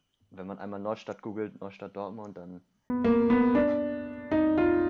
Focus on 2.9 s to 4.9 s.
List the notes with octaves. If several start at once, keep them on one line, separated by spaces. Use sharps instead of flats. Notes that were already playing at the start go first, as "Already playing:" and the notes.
Already playing: B3
A#3
B3
D4
D#4
F4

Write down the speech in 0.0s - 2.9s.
wenn man einmal Nordstadt googelt, Nordstadt Dortmund, dann